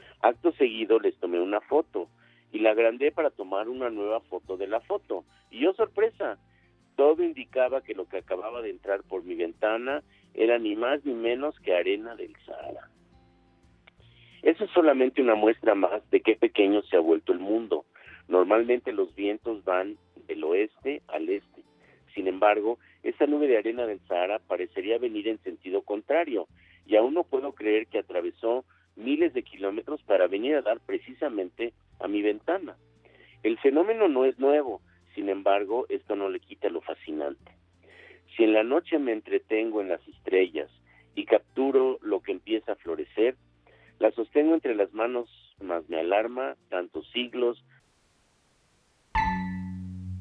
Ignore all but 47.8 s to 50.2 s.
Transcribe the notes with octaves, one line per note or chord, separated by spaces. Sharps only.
F#2 A5 B6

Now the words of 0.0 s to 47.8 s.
Acto seguido les tomé una foto y la agrandé para tomar una nueva foto de la foto. Y oh sorpresa, todo indicaba que lo que acababa de entrar por mi ventana era ni más ni menos que arena del Sahara. Eso es solamente una muestra más de qué pequeño se ha vuelto el mundo. Normalmente los vientos van del oeste al este. Sin embargo, esa nube de arena del Sahara parecería venir en sentido contrario, y aún no puedo creer que atravesó miles de kilómetros para venir a dar precisamente a mi ventana. El fenómeno no es nuevo, sin embargo, esto no le quita lo fascinante. Si en la noche me entretengo en las estrellas y capturo lo que empieza a florecer, la sostengo entre las manos, más me alarma tantos siglos,